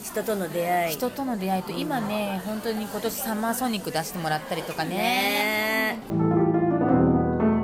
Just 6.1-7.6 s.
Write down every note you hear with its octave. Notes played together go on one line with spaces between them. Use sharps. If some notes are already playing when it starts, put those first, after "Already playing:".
Already playing: A2 E3 G3
A4
F4
G4
F4
D4
B3
E2 B2 G3 C4
B3
A3